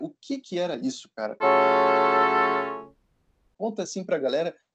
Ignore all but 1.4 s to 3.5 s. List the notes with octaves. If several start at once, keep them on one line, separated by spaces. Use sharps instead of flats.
C#3 F#3 A3 C#4 F4 A4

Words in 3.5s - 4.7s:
Conta assim pra galera